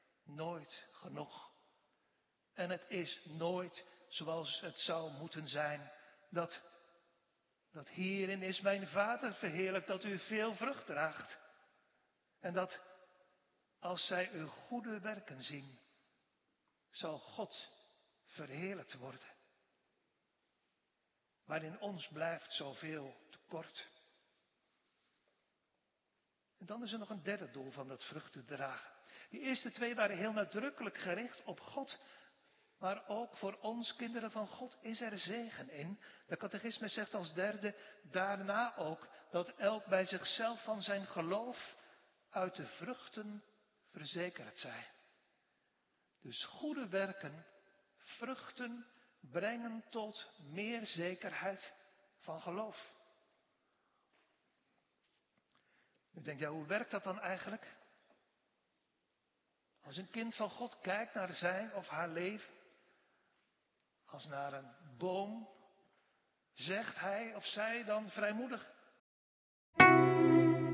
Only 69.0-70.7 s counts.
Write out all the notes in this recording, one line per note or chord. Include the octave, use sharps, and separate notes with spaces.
C3 E4 F#4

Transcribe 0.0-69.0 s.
nooit genoeg. En het is nooit zoals het zou moeten zijn dat dat hierin is mijn Vader verheerlijk dat u veel vrucht draagt. En dat als zij uw goede werken zien, zal God verheerlijkt worden. Maar in ons blijft zoveel tekort. En dan is er nog een derde doel van dat vruchten dragen. Die eerste twee waren heel nadrukkelijk gericht op God, maar ook voor ons kinderen van God is er zegen in. De catechisme zegt als derde daarna ook dat elk bij zichzelf van zijn geloof uit de vruchten verzekerd zij. Dus goede werken, vruchten brengen tot meer zekerheid van geloof. U denkt, ja, hoe werkt dat dan eigenlijk? Als een kind van God kijkt naar zijn of haar leven, als naar een boom, zegt hij of zij dan vrijmoedig,